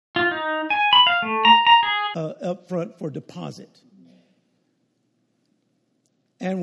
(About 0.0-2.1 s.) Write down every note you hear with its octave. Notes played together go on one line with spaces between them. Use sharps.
F4
D#4
G#5
B5
F5
A3
A#5
A#5
G#4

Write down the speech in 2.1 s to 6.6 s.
up front for deposit. And